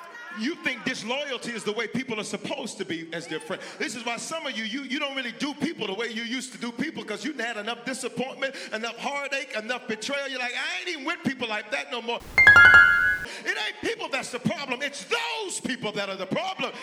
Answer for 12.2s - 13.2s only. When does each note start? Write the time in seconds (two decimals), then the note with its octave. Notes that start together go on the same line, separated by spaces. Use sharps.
12.38 C7
12.47 G#6
12.56 F6
12.65 F#6
12.74 F6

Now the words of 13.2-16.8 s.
It ain't people that's the problem. It's those people that are the problem.